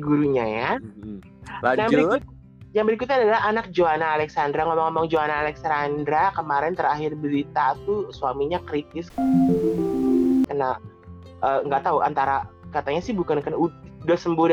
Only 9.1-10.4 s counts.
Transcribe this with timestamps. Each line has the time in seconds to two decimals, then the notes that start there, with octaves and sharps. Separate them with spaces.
9.18 C4 F5
9.33 F3
9.49 F3 A4
9.63 E4
9.78 E4 G4
9.94 C4
10.03 G4
10.08 E4 F4
10.24 C4